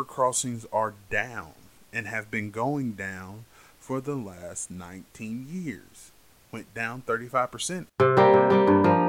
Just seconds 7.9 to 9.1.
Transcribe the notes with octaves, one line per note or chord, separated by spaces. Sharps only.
C3
G3 A#3 G4
C3
G3 A#3 G4
G2
F3 A#3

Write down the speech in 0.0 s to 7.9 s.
crossings are down and have been going down for the last 19 years. Went down 35%